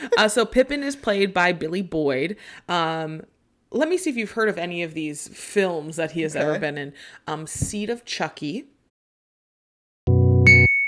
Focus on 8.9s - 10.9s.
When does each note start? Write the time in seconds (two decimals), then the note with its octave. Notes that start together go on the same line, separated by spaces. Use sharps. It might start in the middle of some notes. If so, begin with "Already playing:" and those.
10.07 F#2 B2
10.47 C#7